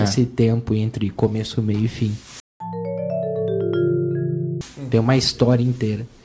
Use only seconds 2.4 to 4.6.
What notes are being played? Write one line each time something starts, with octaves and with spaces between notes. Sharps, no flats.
A2 F3 A5
A#4
C#5
C#3 F3 D5
E5
A4
A2 F3 A4
G4
F4
C#3 E3 F4
C#3 E3